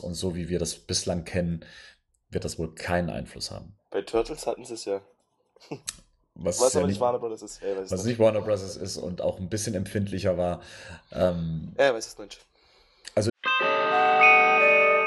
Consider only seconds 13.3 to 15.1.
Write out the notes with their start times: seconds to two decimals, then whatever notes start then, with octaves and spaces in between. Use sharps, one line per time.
13.46 C5 D#6 G6 E7
13.61 G4 A4 C#5 D#5
13.90 F#5
14.20 D#6 C#7 D#7
14.60 D5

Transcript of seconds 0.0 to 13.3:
und so wie wir das bislang kennen, wird das wohl keinen Einfluss haben. Bei Turtles hatten sie es ja. was, Was ja aber nicht, Warner Brothers ist. Weiß es was nicht Warner Brothers ist und auch ein bisschen empfindlicher war. Ähm, Er weiß es nicht. also